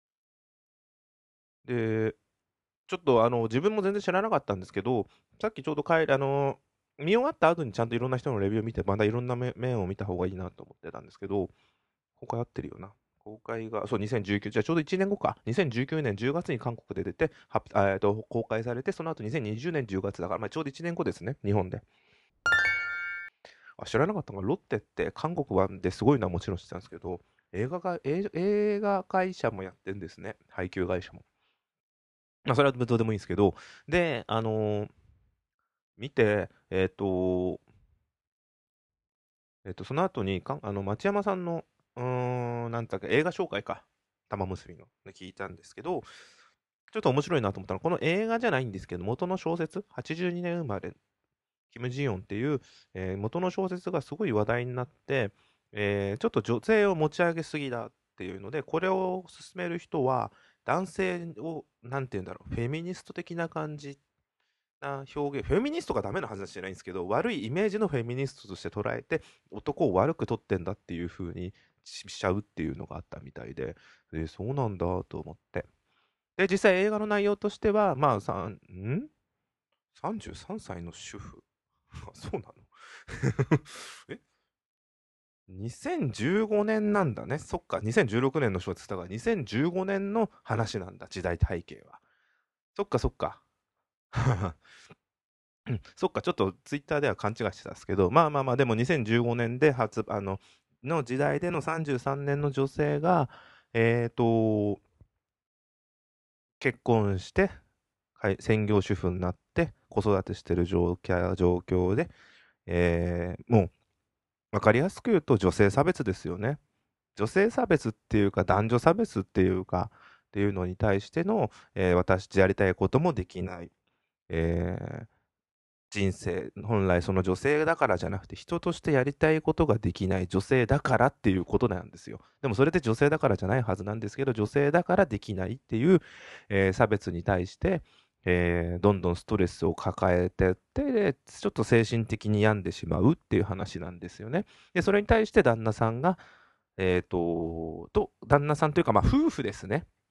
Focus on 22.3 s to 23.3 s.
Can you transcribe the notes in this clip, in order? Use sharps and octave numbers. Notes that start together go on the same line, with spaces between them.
F6
A6
G6
C#7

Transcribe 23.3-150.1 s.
あ知らなかったのが、ロッテって韓国版ですごいのはもちろん知ってたんですけど、映画が映画会社もやってるんですね、配給会社も。まあ、それはどうでもいいんですけど、で、あのー、見て、えっ、ー、と、えっ、ー、と、その後にか、あの、町山さんの、うーん、なんだっけ、映画紹介か、玉結びの、聞いたんですけど、ちょっと面白いなと思ったのは、この映画じゃないんですけど、元の小説、82年生まれ、キム・ジヨンっていう、えー、元の小説がすごい話題になって、えー、ちょっと女性を持ち上げすぎだっていうので、これを進める人は、男性を、なんて言うんだろう、フェミニスト的な感じな表現、フェミニストがダメな話じゃないんですけど、悪いイメージのフェミニストとして捉えて、男を悪く取ってんだっていう風にしちゃうっていうのがあったみたいで、でそうなんだと思って。で、実際映画の内容としては、まあ、さん、ん ?33 歳の主婦？そうなの？え？2015年なんだね。そっか、2016年の小説だから、2015年の話なんだ、時代背景は。そっか、そっか。そっか、ちょっとツイッターでは勘違いしてたんですけど、まあまあまあ、でも2015年で発、あの、の時代での33年の女性が、えっ、ー、と、結婚して、専業主婦になって、子育てしてる状況で、えー、もう、わかりやすく言うと女性差別ですよね。女性差別っていうか男女差別っていうかっていうのに対しての、えー、私やりたいこともできない、えー、人生本来その女性だからじゃなくて人としてやりたいことができない女性だからっていうことなんですよでもそれで女性だからじゃないはずなんですけど女性だからできないっていう、えー、差別に対して、えー、どんどんストレスを抱えてて、ちょっと精神的に病んでしまうっていう話なんですよね。で、それに対して旦那さんが、え、ー、と、と、旦那さんというか、まあ、夫婦ですね。